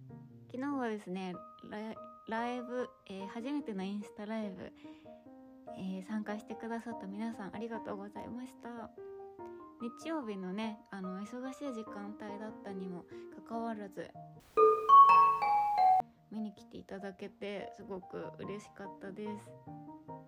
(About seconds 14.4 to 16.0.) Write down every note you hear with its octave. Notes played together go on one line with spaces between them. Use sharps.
A4
C#6
A#5
G#5
F#5